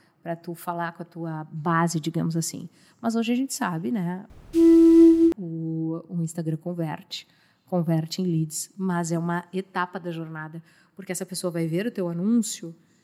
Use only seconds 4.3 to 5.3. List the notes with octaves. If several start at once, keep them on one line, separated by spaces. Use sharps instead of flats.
E4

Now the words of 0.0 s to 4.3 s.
para tu falar com a tua base, digamos assim. Mas hoje a gente sabe, né?